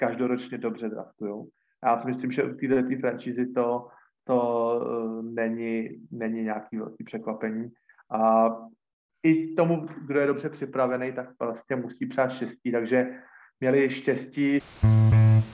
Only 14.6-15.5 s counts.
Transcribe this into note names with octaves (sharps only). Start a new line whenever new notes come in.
A2
A2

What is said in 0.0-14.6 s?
každoročně dobře draftují. Já si myslím, že u této franšízy to, to uh, není, není nějaký velký překvapení. A i tomu, kdo je dobře připravený, tak vlastně musí přát štěstí. Takže měli štěstí